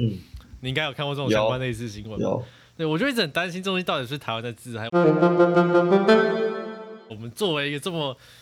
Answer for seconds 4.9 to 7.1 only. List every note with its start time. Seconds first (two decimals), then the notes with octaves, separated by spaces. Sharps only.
4.93 F3
5.04 D#3
5.22 F3
5.39 F3
5.56 F3
5.73 F3
5.91 G3
6.08 A3